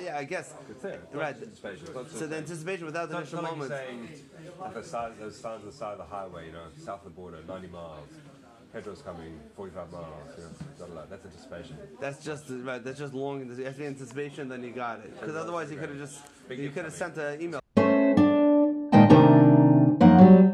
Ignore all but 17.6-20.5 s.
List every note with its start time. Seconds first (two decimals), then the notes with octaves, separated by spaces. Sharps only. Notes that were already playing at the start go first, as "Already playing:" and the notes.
17.77 A3 C#4 C5 E5
18.17 D4
18.92 A#2 D#3 G#3 D#5 G5 A5
19.10 C3 D#3 A3 D4 G#5 A#5
20.00 F#2 F3 A#3 D#4 F#5
20.18 F#3 G3